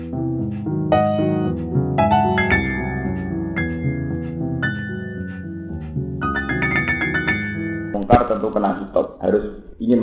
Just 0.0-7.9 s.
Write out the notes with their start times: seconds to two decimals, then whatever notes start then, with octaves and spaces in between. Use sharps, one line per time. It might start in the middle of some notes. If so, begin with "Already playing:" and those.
Already playing: E2
0.13 C3 E3
0.39 G#2
0.66 D#3 F#3
0.92 G#2 D#5 F#5
1.19 D#3 F#3
1.45 E2
1.72 C#3 F#3
1.98 G#2 E5 G#5
2.11 F#5 A5
2.24 F#3
2.38 G#6 C7
2.50 C2 A6 C#7
2.78 C3 F#3
3.05 F#2
3.30 E3
3.56 E2 G#6 C7
3.84 C#3 E3
4.11 E2
4.37 C3 E3
4.63 G#2 F#6 A6
4.89 F#3
5.16 F#2
5.43 E3
5.69 D#2
5.96 C#3 F#3
6.22 C#2 D#6 F#6
6.35 F#6 A6
6.49 C3 D#3 F#3 G#6 C7
6.62 A6 C#7
6.71 C7
6.75 E2 A6 C#7
6.88 A6 C#7
7.01 D#3 F#3 G#6 C7
7.14 F#6 A6
7.28 G#2 A6 C#7
7.55 E3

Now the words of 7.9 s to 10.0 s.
mungkar tentu kena kitab harus ingin